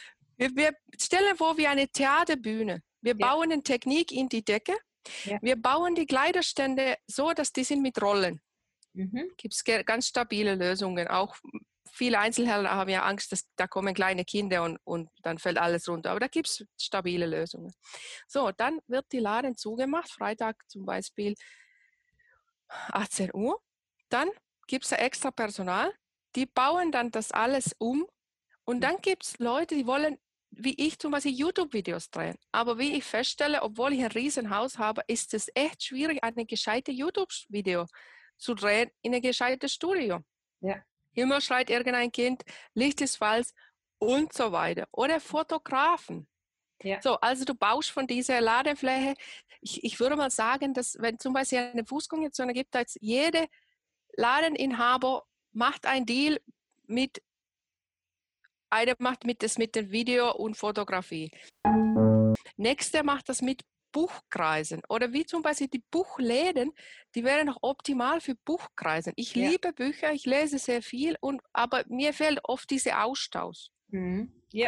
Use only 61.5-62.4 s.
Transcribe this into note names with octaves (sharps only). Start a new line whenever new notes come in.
A3 G#5
A2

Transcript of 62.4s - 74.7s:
Nächster macht das mit Buchkreisen oder wie zum Beispiel die Buchläden, die wären noch optimal für Buchkreisen. Ich ja. liebe Bücher, ich lese sehr viel, und, aber mir fehlt oft diese Austausch. Mhm. Ja.